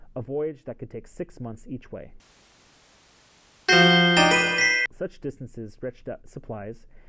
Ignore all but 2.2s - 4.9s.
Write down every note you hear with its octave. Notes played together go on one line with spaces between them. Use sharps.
F3 F#4 G6 C7 G7
D4 D#4 G5 E7
B4 D#7
B6 C7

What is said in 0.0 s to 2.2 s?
a voyage that could take six months each way.